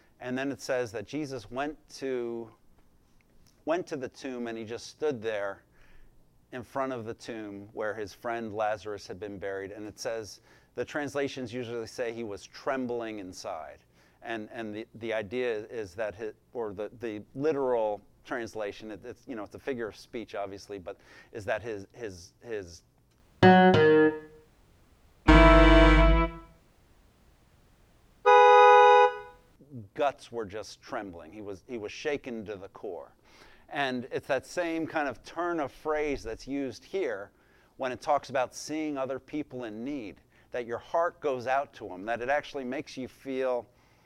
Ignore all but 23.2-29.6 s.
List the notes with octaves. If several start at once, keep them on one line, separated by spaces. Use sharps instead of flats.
F#3
D#3
G1 D#3 E3 E4
G#4 B4 D#6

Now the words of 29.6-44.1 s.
guts were just trembling. He was he was shaken to the core, and it's that same kind of turn of phrase that's used here when it talks about seeing other people in need. That your heart goes out to them. That it actually makes you feel